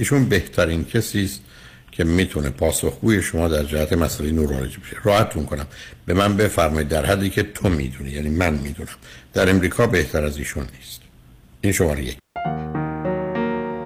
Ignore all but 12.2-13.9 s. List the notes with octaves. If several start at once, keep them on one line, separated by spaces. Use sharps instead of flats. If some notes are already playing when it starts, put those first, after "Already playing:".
F5
D#2 F#5
D#3
F#3
A#3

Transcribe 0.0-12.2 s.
ایشون بهترین کسی است که می‌تونه پاسخگوی شما در جهت مسئله نورولوژی بشه. راحتتون کنم. به من بفرمایید در حدی که تو می‌دونی یعنی من می‌دونم. در امریکا بهتر از ایشون نیست. این شماره یک.